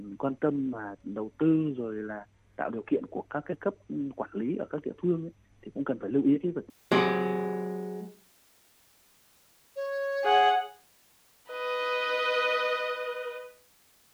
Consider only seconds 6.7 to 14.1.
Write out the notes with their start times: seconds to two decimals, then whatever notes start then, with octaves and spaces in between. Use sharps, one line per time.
6.92 F#3 G#3 C4 G4
9.76 C#5
10.24 G#4 F#5
11.51 B4 D#5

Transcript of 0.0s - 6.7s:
quan tâm mà đầu tư rồi là tạo điều kiện của các cái cấp quản lý ở các địa phương ấy, thì cũng cần phải lưu ý cái việc